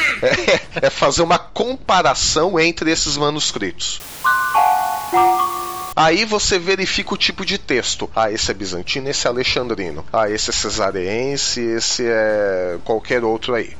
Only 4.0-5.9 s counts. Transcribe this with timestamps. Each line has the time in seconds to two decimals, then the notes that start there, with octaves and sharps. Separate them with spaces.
4.24 C6 D6 F#6
4.54 F5 F#5 G#5 A5 C#6
5.12 F4 F#5 A#5 D6
5.39 C#6 D6